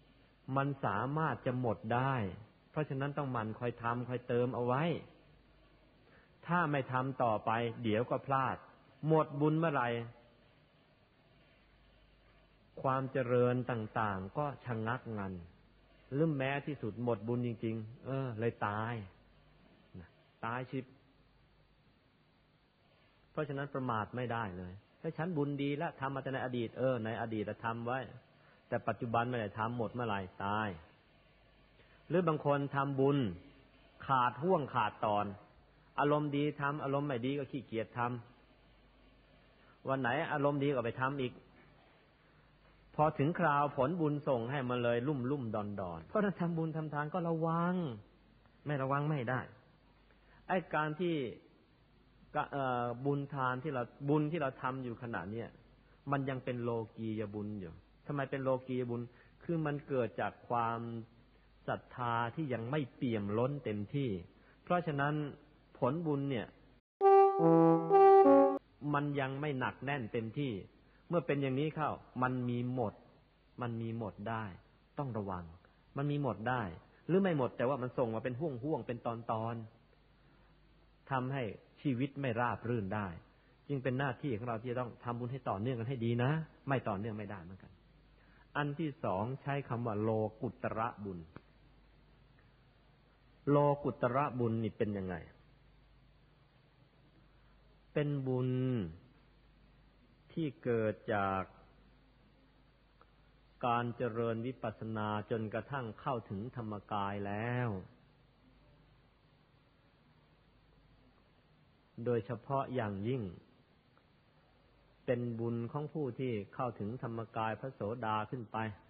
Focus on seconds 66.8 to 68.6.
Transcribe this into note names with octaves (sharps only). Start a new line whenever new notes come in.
G4
E3
G4
C#4